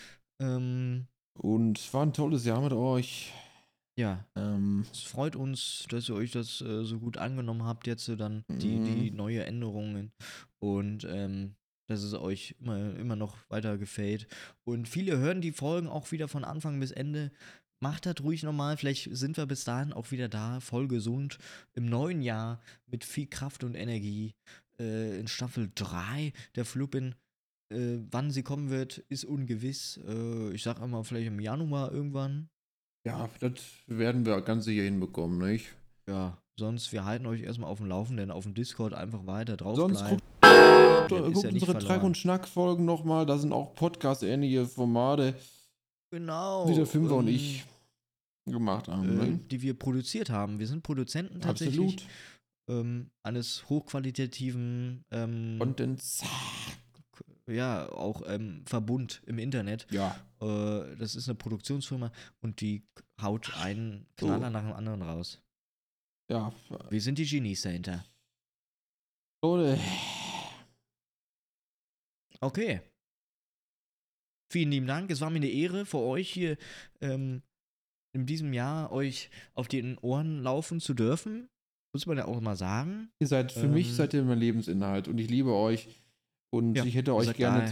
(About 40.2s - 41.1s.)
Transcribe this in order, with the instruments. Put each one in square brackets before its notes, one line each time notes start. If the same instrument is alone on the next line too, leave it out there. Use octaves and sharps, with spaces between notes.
[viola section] D#3 A#4 [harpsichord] E3 A3 [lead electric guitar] F#4 G#4 [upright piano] E6 G6